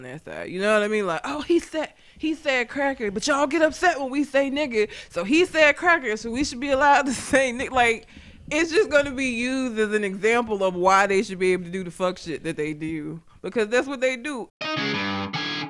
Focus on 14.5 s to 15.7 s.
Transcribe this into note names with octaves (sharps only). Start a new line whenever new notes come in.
D#4 D#5
C#3 G#3
G2
D3 G#5